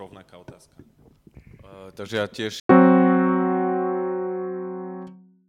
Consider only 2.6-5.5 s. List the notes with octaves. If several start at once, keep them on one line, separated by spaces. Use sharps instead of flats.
F#3 C4 F#4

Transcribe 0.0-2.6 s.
rovnaká otázka. Uh, takže ja tiež